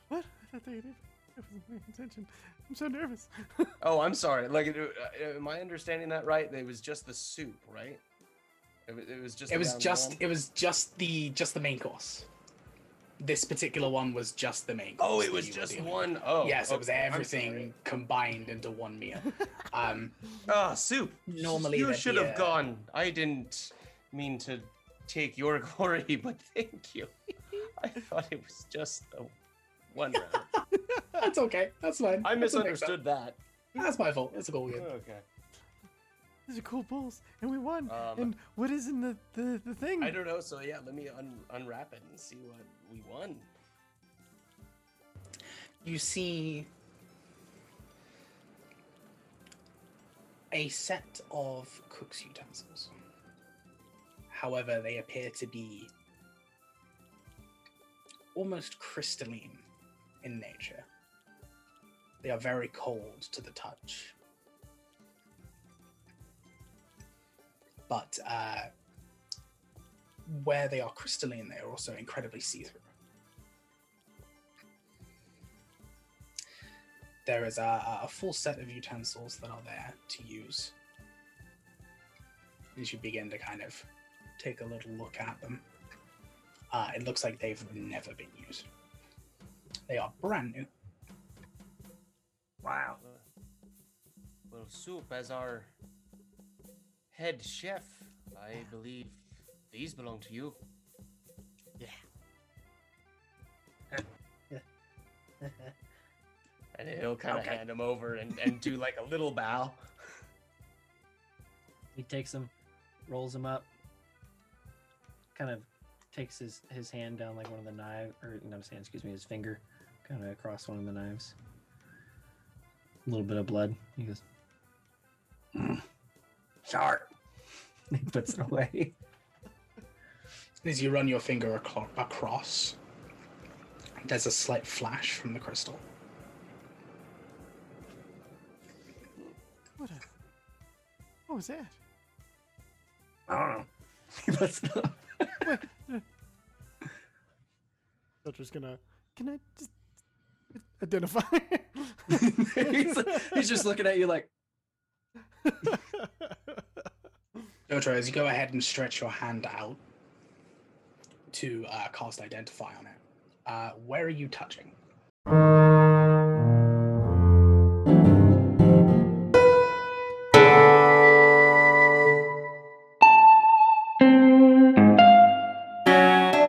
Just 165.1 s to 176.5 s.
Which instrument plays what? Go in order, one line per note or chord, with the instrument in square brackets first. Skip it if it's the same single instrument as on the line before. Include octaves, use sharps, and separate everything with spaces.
[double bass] D#3
A#2
F2
[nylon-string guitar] E3 F#3 A3 A#3 C4 D4
E2 G2 C3 D#3 D4
C4 F4
G#2 C3 D#3 F3 G3
F3 A#3
[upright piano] B4
[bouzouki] D3 [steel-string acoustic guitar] B3 G#4 A4 [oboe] B5
[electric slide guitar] A5
C4
G#2
F5
[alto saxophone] F#3 [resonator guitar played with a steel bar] C#4
[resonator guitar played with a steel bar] D4 [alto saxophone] E5